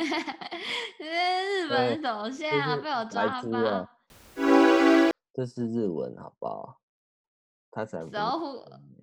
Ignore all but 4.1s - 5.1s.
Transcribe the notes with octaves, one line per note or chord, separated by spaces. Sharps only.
C#4 E4 G4 B4 C#5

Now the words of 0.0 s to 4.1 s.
这是日本首相被我抓包。